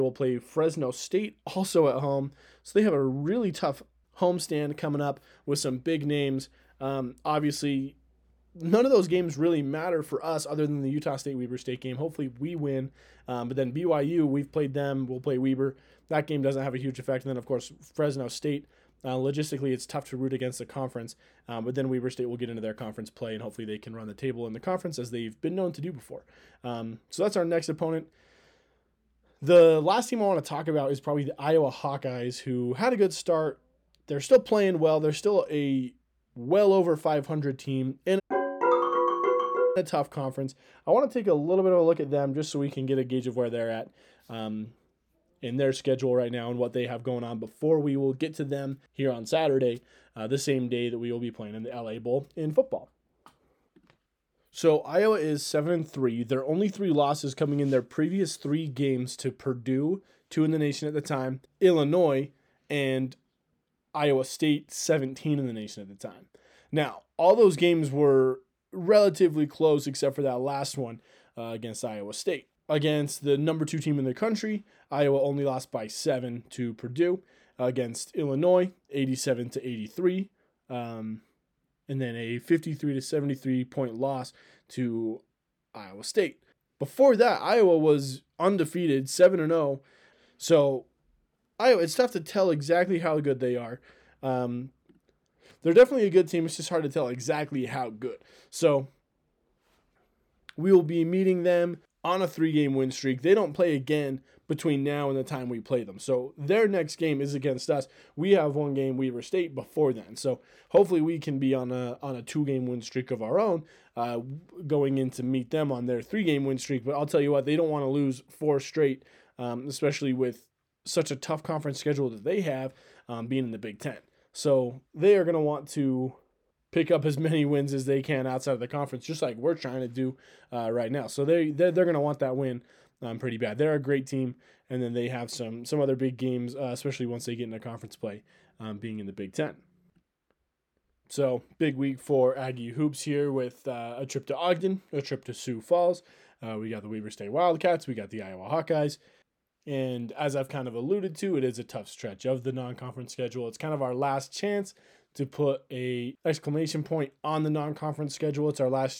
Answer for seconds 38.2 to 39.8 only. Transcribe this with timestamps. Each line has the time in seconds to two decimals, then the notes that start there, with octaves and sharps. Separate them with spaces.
38.30 C#4 F#4 C#5
38.61 F4 B4 A#5
38.72 D#6
38.82 C#6
38.92 F4 B4 C#6
39.08 C#6
39.24 F#4 B4 C#6
39.40 C#6
39.55 F#4 B4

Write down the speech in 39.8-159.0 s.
a tough conference. I want to take a little bit of a look at them just so we can get a gauge of where they're at. Um, in their schedule right now and what they have going on before we will get to them here on Saturday, uh, the same day that we will be playing in the LA Bowl in football. So Iowa is seven and three. Their only three losses coming in their previous three games to Purdue, two in the nation at the time, Illinois, and Iowa State, 17 in the nation at the time. Now, all those games were relatively close except for that last one uh, against Iowa State against the number two team in the country. Iowa only lost by seven to Purdue against Illinois, 87 to 83. Um, and then a 53 to 73 point loss to Iowa State. Before that, Iowa was undefeated, 7 and 0. So, Iowa, it's tough to tell exactly how good they are. Um, they're definitely a good team. It's just hard to tell exactly how good. So, we will be meeting them on a three game win streak. They don't play again between now and the time we play them. So their next game is against us. We have one game Weber State before then. So hopefully we can be on a on a two game win streak of our own uh, going in to meet them on their three game win streak. But I'll tell you what, they don't want to lose four straight, um, especially with such a tough conference schedule that they have um, being in the Big Ten. So they are going to want to pick up as many wins as they can outside of the conference, just like we're trying to do uh, right now. So they they're, they're going to want that win um, pretty bad. They're a great team, and then they have some some other big games, uh, especially once they get into conference play, um, being in the Big Ten. So big week for Aggie hoops here with uh, a trip to Ogden, a trip to Sioux Falls. Uh, we got the Weber State Wildcats, we got the Iowa Hawkeyes. And as I've kind of alluded to, it is a tough stretch of the non-conference schedule. It's kind of our last chance to put a exclamation point on the non-conference schedule. It's our last